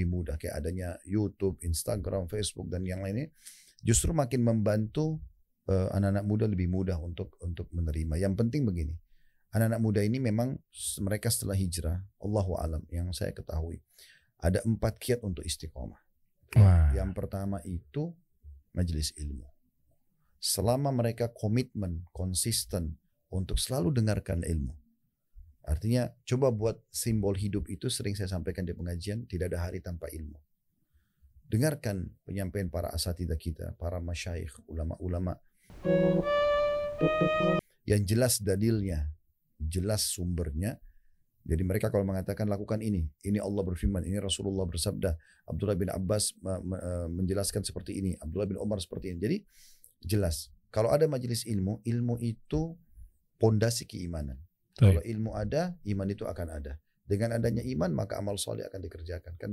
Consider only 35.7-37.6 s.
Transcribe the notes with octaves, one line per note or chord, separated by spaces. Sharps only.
E3 F#3 C#5
D5
D3 E3 D#5
D#3 F3
E3 F#3